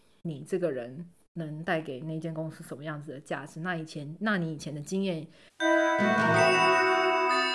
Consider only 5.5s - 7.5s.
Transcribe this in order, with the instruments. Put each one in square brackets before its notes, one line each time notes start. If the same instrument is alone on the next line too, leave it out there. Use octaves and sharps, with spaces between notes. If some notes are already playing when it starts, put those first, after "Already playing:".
[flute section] E4 D#5 [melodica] F#5 B5 [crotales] G6
[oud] A3 B3 [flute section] F#4
[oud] E3 E4 A#4
[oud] C4 [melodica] G5 B5 C#6 [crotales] D#6 C#7 E7
[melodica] E4
[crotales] D#6 A6 C#7